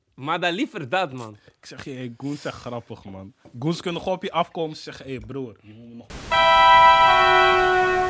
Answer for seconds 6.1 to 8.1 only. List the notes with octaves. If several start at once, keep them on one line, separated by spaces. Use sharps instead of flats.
E5 G5 B5
F#4